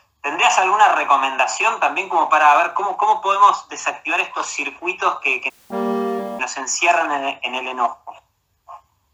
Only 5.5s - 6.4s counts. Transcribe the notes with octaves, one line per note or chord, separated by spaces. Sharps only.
G3 A#3